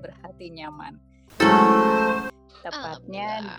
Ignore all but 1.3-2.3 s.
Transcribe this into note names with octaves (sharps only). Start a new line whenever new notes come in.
E3 F#3 G#3 A3 C#4 A4 C5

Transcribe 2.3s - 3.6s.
tepatnya